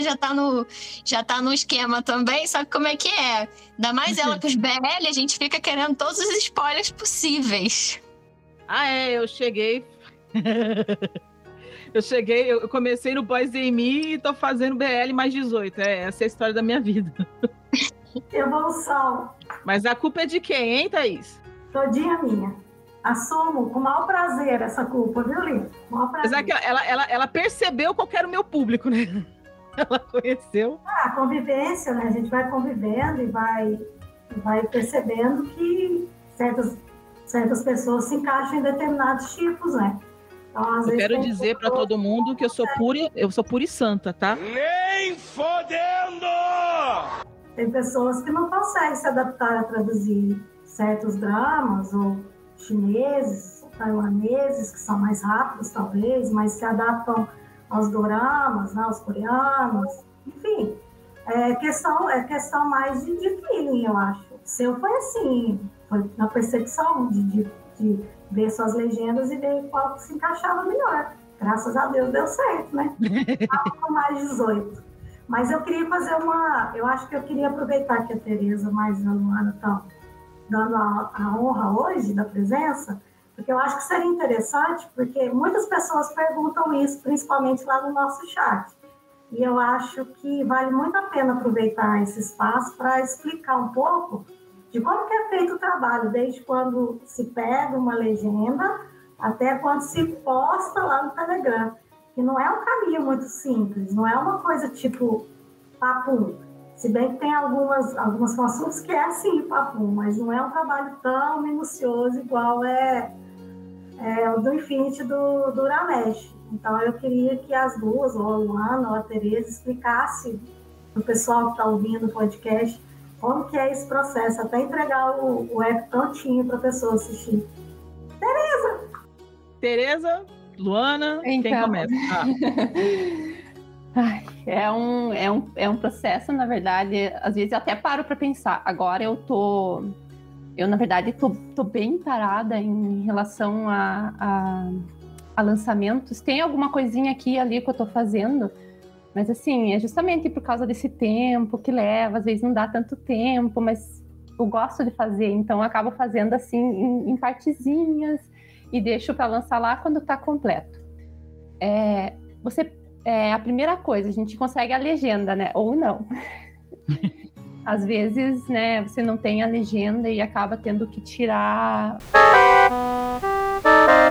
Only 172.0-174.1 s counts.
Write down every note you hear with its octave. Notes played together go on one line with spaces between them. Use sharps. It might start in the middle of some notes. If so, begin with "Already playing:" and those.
G#4 A4 C#5 D#5 G#5
G4 B4 C5 F#5 G5 B5
B3
G4
D#4 A4 D5
C4 D#4 C5 D5 D#5 F5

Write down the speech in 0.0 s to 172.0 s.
já tá no, já tá no esquema também, sabe como é que é. Ainda mais ela com os BL, a gente fica querendo todos os spoilers possíveis. Ah, é, eu cheguei. Eu cheguei, eu comecei no Boys em Me e tô fazendo BL mais 18. É, essa é a história da minha vida. Evolução. Mas a culpa é de quem, hein, Thaís? Todinha minha. Assumo com o maior prazer essa culpa, viu, Lili? Mas é que ela, ela, ela percebeu qual era o meu público, né? Ela conheceu. Ah, a convivência, né? A gente vai convivendo e vai, vai percebendo que certas, certas pessoas se encaixam em determinados tipos, né? Então, eu quero dizer para todo mundo que eu sou pura, eu sou pura e santa, tá? Nem fodendo! Tem pessoas que não conseguem se adaptar a traduzir certos dramas ou chineses, taiwaneses que são mais rápidos talvez, mas se adaptam aos doramas, né, aos coreanos, enfim. É questão, é questão mais de, de feeling, eu acho. O seu foi assim, foi na percepção de, de, de ver suas legendas e ver qual se encaixava melhor. Graças a Deus deu certo, né? mais 18. Mas eu queria fazer uma. Eu acho que eu queria aproveitar que a Tereza mais a Luana estão dando a, a honra hoje da presença, porque eu acho que seria interessante, porque muitas pessoas perguntam isso, principalmente lá no nosso chat. E eu acho que vale muito a pena aproveitar esse espaço para explicar um pouco de como que é feito o trabalho, desde quando se pega uma legenda até quando se posta lá no Telegram. Que não é um caminho muito simples, não é uma coisa tipo papum. Se bem que tem algumas, algumas assuntos que é assim, papum, mas não é um trabalho tão minucioso igual é, é o do Infinity do, do Uramesh. Então eu queria que as duas, ou a Luana ou a Tereza, explicasse para o pessoal que está ouvindo o podcast como que é esse processo, até entregar o, o app prontinho para a pessoa assistir. Tereza! Tereza, Luana, então. quem começa? Ah. é, um, é, um, é um processo, na verdade, às vezes eu até paro para pensar. Agora eu tô. Eu, na verdade, tô, tô bem parada em relação a, a, a lançamentos. Tem alguma coisinha aqui e ali que eu tô fazendo, mas assim, é justamente por causa desse tempo que leva, às vezes não dá tanto tempo, mas eu gosto de fazer, então eu acabo fazendo assim em, em partezinhas e deixo para lançar lá quando está completo. É, você, é, a primeira coisa, a gente consegue a legenda, né? Ou não. Às vezes, né, você não tem a legenda e acaba tendo que tirar.